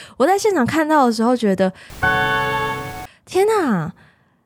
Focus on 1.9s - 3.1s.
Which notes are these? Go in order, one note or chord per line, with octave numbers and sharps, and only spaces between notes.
G2 C3 D#3 A4 C#5 F#5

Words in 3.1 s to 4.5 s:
天哪，